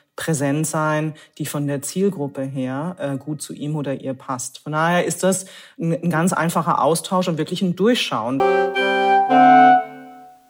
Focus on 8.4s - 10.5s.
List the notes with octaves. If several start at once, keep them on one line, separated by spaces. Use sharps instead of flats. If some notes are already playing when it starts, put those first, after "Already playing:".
Already playing: F#3 C4 G4
G3 C4 G4 G5
D3 A3 C4 F#5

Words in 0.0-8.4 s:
präsent sein, die von der Zielgruppe her äh, gut zu ihm oder ihr passt. Von daher ist das ein, ein ganz einfacher Austausch und wirklich ein Durchschauen.